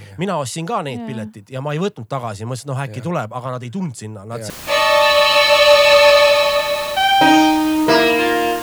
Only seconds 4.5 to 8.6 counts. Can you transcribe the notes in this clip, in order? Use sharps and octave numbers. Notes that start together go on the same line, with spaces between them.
D5 D#5 A5 C#6 D#6 E6
G5
D#4
A#3 E4
F4